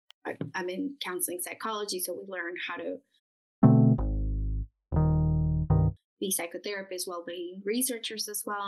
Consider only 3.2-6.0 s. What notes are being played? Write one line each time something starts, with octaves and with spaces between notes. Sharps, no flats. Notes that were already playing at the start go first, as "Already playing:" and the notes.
B2 D3 A3 C4
G#1
D#1 D#3
C2 G2 D#3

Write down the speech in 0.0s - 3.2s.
I, I'm in counseling psychology, so we learn how to